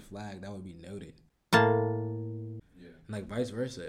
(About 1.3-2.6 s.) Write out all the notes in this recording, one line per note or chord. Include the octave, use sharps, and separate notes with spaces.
A2 A#3 A5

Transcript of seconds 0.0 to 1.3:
flag that would be noted.